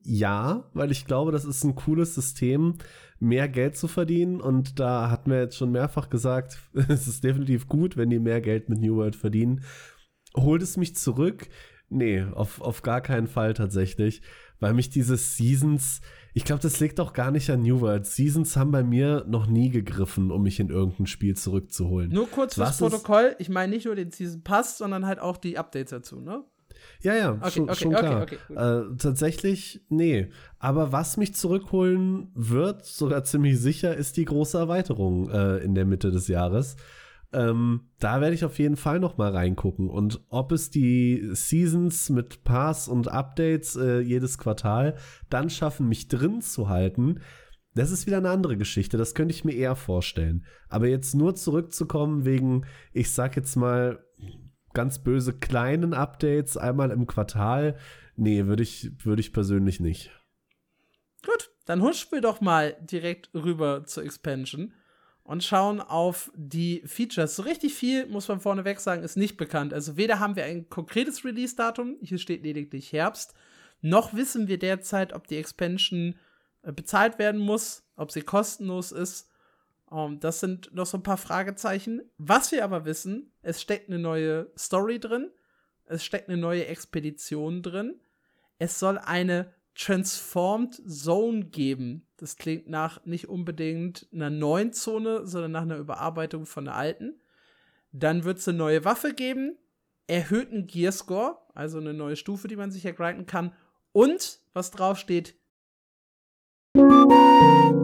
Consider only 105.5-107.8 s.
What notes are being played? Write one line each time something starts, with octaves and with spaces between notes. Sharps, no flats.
C#4 F4 C#5
B3 D6
B4 A#5
D3 F3 A#4